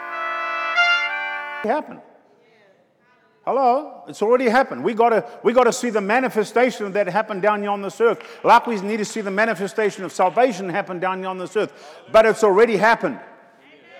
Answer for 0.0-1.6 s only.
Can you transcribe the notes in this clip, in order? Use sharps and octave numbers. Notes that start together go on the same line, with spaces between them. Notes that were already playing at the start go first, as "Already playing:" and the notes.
Already playing: G#3 B3 D4 F4
E5
A#3 D4 F#4 F5
G5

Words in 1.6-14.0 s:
happened. Hello? It's already happened. We gotta, we gotta see the manifestation of that happen down here on this earth. Like we need to see the manifestation of salvation happen down here on this earth. But it's already happened